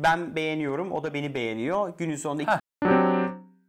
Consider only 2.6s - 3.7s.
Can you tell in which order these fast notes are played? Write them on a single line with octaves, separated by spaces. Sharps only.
D4 F#3 G4 C4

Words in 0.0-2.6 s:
Ben beğeniyorum, o da beni beğeniyor. Günün sonunda iki Heh.